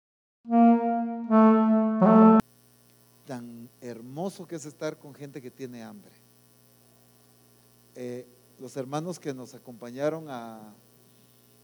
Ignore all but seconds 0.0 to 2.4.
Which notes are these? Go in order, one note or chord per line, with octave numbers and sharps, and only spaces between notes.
A#3
A3
F#3
A3